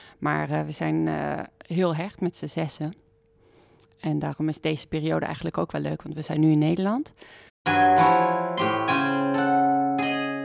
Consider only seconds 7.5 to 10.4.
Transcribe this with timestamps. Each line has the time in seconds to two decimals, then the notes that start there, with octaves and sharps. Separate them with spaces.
7.66 G2 F#3 G#5
7.96 E3 F3 E4 C#5
8.57 A2 G4 C6
8.88 C#3 C5 G5 G#5
9.34 A4 F#5
9.98 G#4 D#5